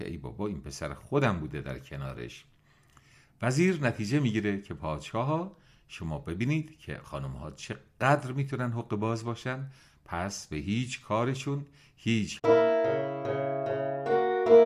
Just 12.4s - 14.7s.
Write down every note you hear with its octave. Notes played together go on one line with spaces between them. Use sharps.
A#3 E4
C#3
C#3
C#3
A#3 F#4
A#3 E4